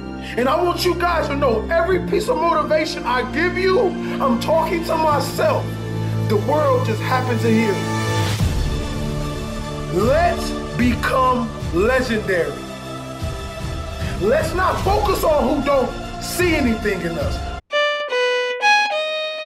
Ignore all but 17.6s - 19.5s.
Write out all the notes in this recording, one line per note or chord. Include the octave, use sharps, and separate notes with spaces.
D5
B4
G#5
D#5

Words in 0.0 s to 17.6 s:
And I want you guys to know every piece of motivation I give you, I'm talking to myself. The world just happens to hear. Let's become legendary. Let's not focus on who don't see anything in us.